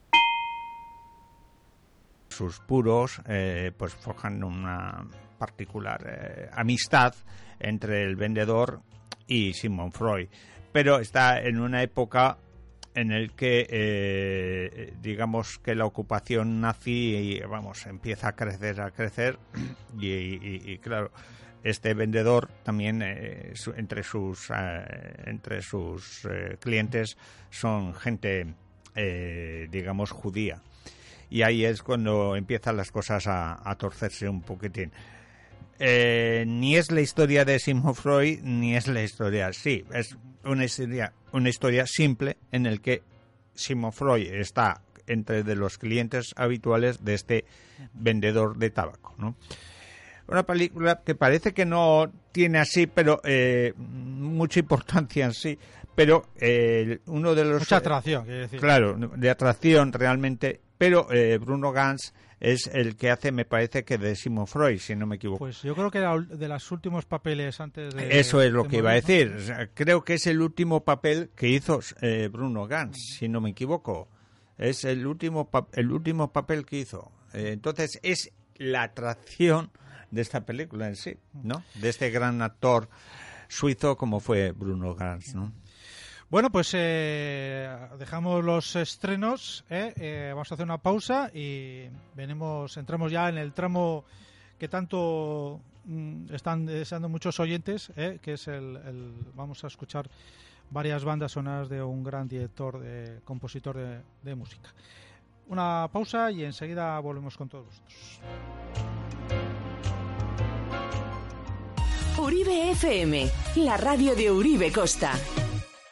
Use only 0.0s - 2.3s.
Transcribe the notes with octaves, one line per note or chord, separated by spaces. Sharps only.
A#5 C7 D#7 G7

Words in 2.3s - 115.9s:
sus puros, eh, pues forjan una particular amistad entre el vendedor y Sigmund Freud. Pero está en una época en el que eh, digamos que la ocupación nazi vamos empieza a crecer a crecer y, claro este vendedor también eh, entre sus eh, entre sus clientes son gente digamos judía. Y ahí es cuando empiezan las cosas a, torcerse un poquitín. Ni es la historia de Sigmund Freud ni es la historia sí es una historia una historia simple en el que Sigmund Freud está entre de los clientes habituales de este vendedor de tabaco ¿no? una película que parece que no tiene así pero eh, mucha importancia en sí pero eh, uno de los Mucha atracción, quiere decir. claro de atracción realmente pero eh, Bruno Gans es el que hace me parece que de Sigmund Freud si no me equivoco Pues yo creo que era de los últimos papeles antes de. eso es lo que iba a decir. O sea, creo que es el último papel que hizo eh, Bruno Gans, si no me equivoco. Es el último, pa- el último papel que hizo. Eh, entonces es la atracción de esta película en sí, ¿no? De este gran actor suizo como fue Bruno Gans, ¿no? Bueno, pues eh, dejamos los estrenos, ¿eh? Eh, vamos a hacer una pausa y venimos, entramos ya en el tramo que tanto mm, están deseando muchos oyentes, ¿eh? que es el, el- vamos a escuchar varias bandas sonoras de un gran director, de, compositor de, de música. Una pausa y enseguida volvemos con todos vosotros. Uribe FM, la radio de Uribe Costa.